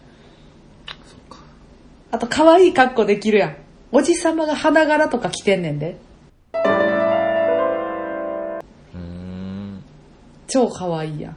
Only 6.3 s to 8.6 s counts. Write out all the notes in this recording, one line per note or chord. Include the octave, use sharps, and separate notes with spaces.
E5
A2 G3 D5
D5
E5
E5
F5
E5
B4
C5